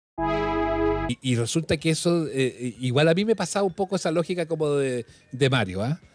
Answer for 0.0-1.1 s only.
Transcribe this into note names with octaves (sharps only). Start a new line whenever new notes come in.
G1 E4 G#4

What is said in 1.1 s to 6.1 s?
resulta que eso, eh, igual a mí me pasaba un poco esa lógica como de, Mario, ¿ah?